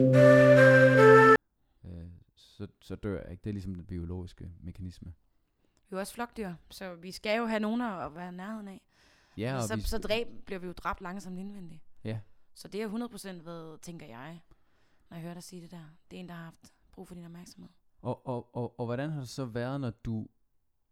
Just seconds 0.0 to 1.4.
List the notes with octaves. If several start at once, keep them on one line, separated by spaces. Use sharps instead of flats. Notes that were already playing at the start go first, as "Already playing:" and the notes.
Already playing: C3
D5
C5
A4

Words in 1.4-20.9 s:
øh, så, så dør jeg ikke. Det er ligesom den biologiske mekanisme. Vi er jo også flokdyr, så vi skal jo have nogen at være nærheden af. Ja, og så, vi, så dræb, bliver vi jo dræbt langsomt indvendigt. Ja. Så det er 100% været, tænker jeg, når jeg hører dig sige det der. Det er en, der har haft brug for din opmærksomhed. Og, og, og, og hvordan har det så været, når du